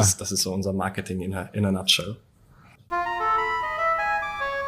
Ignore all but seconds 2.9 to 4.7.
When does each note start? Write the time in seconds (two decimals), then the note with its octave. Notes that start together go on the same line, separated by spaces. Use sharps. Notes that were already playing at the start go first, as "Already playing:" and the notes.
2.91 F4
3.06 A#5
3.20 A4
3.38 B5
3.63 D#5
3.78 E5
3.98 G#5
4.22 D6
4.40 C#5